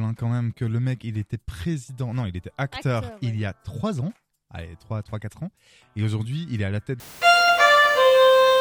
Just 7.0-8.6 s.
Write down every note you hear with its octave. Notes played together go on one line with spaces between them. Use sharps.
F5
D5
C5